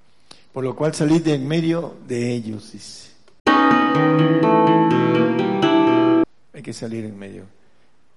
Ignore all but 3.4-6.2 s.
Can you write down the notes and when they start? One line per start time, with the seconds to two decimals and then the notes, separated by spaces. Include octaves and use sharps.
3.47 B3 C#4 D#4
3.71 B3
3.95 D#3
4.19 E3
4.43 A3
4.67 E3
4.91 B2
5.15 A#3
5.39 G3
5.62 G3 D4 E4
5.87 B2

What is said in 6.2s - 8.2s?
Hay que salir en medio.